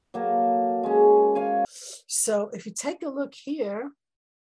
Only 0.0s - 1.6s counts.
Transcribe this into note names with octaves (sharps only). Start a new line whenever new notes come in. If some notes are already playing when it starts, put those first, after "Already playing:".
F#3 A#3 A4
G#3 C#4
C#5 F5 G#5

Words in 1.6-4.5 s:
So, if you take a look here,